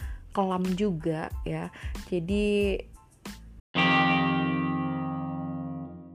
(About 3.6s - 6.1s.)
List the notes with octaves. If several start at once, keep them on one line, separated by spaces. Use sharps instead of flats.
F2 D#3 G4